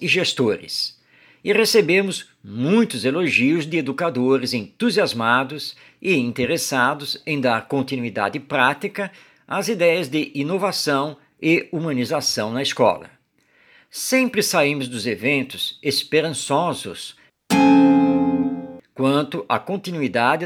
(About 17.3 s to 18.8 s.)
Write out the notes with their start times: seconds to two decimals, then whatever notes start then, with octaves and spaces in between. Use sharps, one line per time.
17.50 F2 C#3 C4 C5 G#5